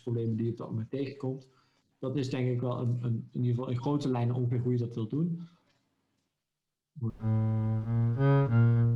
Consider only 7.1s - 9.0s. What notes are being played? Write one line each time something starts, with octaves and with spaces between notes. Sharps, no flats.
A2
A#2
C#3
A#2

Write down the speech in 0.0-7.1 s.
problemen die je moment tegenkomt. Dat is denk ik wel een, een, in ieder geval in grote lijnen ongeveer hoe je dat wilt doen. Hoe